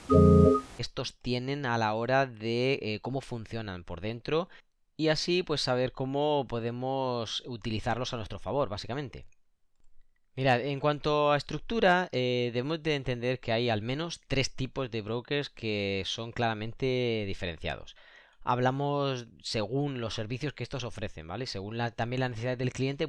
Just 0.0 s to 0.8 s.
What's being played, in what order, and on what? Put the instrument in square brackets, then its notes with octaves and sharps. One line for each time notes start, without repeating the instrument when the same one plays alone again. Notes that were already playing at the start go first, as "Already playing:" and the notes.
[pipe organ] F2 D3 F3 G#3 G#4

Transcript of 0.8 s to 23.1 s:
estos tienen a la hora de eh, cómo funcionan por dentro y así pues saber cómo podemos utilizarlos a nuestro favor, básicamente. Mirad, en cuanto a estructura, debemos de entender que hay al menos tres tipos de brokers que son claramente diferenciados hablamos según los servicios que estos ofrecen, ¿vale? Según también la necesidad del cliente,